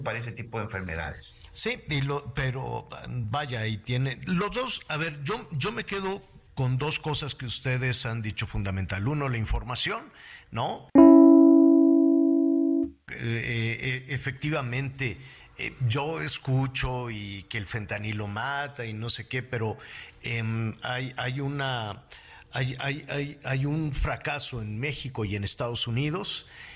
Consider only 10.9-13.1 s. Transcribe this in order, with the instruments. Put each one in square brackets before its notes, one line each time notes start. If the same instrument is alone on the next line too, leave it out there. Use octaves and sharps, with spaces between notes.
[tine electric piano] C#4 E4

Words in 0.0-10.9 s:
para ese tipo de enfermedades. Sí, pero vaya, y tiene, los dos, a ver, yo, yo me quedo con dos cosas que ustedes han dicho fundamental. Uno, la información, ¿no?